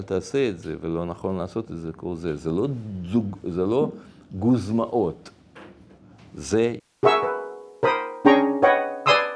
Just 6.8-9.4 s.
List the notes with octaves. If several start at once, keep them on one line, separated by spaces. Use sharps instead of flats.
F#4 G#4 A#4 E5 C#6 E6
B4
A#4 C5 B5 D#6
C#4 D4 G#4 G5 A#5 C#6
B4 C#5 D#5 F#5 G5
B4 D5 G#5 C6 D#6 E6